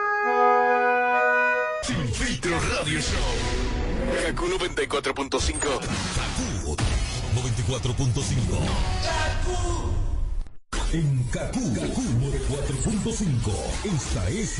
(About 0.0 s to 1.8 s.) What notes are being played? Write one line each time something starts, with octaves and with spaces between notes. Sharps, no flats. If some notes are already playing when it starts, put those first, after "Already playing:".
Already playing: G#4
B3
B4
D#5